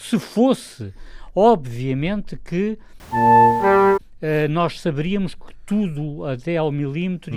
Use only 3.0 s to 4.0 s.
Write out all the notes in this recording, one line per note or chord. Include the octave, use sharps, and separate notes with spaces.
A#2 A5
G3